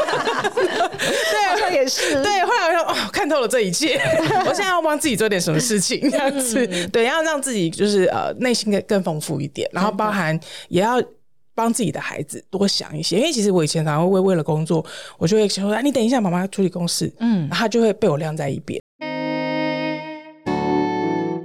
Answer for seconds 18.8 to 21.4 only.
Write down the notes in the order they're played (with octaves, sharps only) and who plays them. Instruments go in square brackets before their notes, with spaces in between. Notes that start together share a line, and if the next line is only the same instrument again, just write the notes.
[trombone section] D#3 C4 [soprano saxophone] D#4
[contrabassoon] D2 [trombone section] A2 B3 D4 [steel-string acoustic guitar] F#3 F#4 [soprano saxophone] A4
[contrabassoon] E3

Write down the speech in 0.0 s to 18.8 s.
对，也是。对，后来我说哦，看透了这一切，我现在要帮自己做点什么事情，这样子。对，要让自己就是呃内心更更丰富一点，然后包含也要帮自己的孩子多想一些。因为其实我以前常常会为了工作，我就会说：“哎，你等一下，妈妈处理公事。”嗯，然后他就会被我晾在一边。